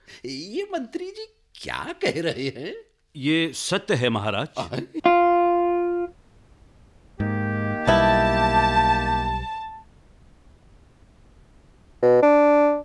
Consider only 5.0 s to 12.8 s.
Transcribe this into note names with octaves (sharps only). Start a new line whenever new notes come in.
F4
G#2 D#3 A#3 G4
B1 G3 B3 E4 A5
B2
D4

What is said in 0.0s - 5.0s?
ये मंत्री जी क्या कह रहे हैं? ये सत्य है महाराज।